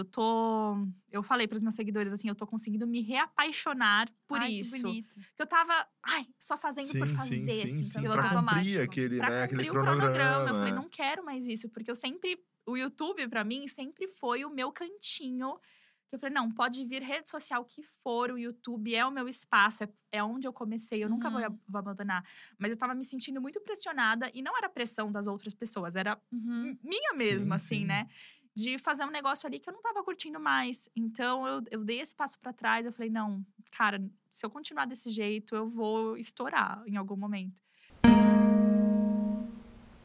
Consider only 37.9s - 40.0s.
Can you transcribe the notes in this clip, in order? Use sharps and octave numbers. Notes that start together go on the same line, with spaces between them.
G#3 A#3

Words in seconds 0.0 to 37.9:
Eu tô eu falei pros meus seguidores assim, eu tô conseguindo me reapaixonar por Ai, isso. Que bonito. Que eu tava, ai, só fazendo por fazer, assim, sim. pelo piloto Pra automático. cumprir automático. aquele, Pra né, aquele cronograma. cronograma. Eu falei, é. não quero mais isso, porque eu sempre. O YouTube, pra mim, sempre foi o meu cantinho. Que eu falei, não, pode vir rede social que for, o YouTube é o meu espaço, é, é onde eu comecei, eu nunca vou, Uhum. vou abandonar. Mas eu tava me sentindo muito pressionada, e não era pressão das outras pessoas, era Uhum. minha mesma, Sim, assim, sim. né? De fazer um negócio ali que eu não tava curtindo mais. Então, eu, eu dei esse passo pra trás. Eu falei, não, cara, se eu continuar desse jeito, eu vou estourar em algum momento.